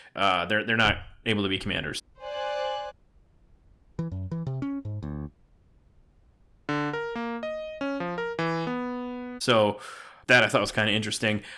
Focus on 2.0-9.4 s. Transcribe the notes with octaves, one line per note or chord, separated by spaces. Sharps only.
C5 D5 G#5 F#6
E3
F#2
E3
C3
C#4
G#2
D2
D3
A#4
A#3
D#5
C#4
F3
A#4
E3
B3